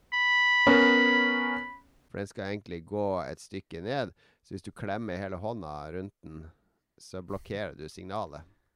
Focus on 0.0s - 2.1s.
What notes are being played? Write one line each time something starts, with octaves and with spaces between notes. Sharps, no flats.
B5
B3 C#4 A#4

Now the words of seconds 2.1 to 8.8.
For den skal egentlig gå et stykke ned, så hvis du klemmer hele hånda rundt den, så blokkerer du signalet.